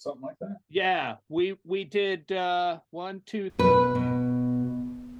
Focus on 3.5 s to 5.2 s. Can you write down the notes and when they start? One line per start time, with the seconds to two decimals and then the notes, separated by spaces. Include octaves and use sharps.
3.59 B2 B4
3.95 B2